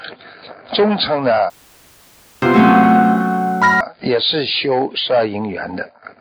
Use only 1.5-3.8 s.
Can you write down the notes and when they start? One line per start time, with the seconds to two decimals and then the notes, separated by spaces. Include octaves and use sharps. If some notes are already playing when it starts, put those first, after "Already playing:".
2.42 C3 B3 F4 C5
2.54 F#3 A3 C#4
2.83 F#5
3.62 B5 F6 A#6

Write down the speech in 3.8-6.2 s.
也是修十二因缘的